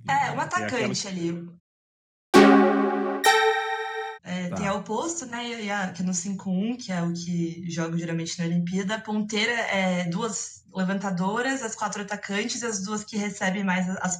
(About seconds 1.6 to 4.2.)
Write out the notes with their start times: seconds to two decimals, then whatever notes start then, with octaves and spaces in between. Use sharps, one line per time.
2.34 G#3 C#4 F#4 G4
3.24 A4 G5 A#6